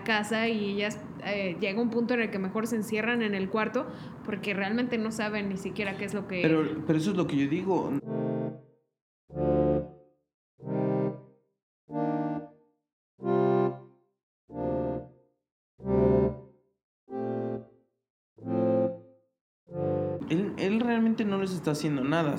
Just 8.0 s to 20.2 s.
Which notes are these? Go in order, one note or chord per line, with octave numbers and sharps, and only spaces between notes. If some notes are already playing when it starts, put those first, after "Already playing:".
C3 D#3 A3
D2 D3 F3
C3 D#3 G3
D#3 A#3 D4
C3 G3 C4 F4
D2 C3 F3 A#3 D4
D2 C3 G3
A#2 A3 C4 G4
A2 F3 C4
G2 D3 F3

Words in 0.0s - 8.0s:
casa, y ellas eh, llega un punto en el que mejor se encierran en el cuarto porque realmente no saben ni siquiera qué es lo que... Pero, pero eso es lo que yo digo.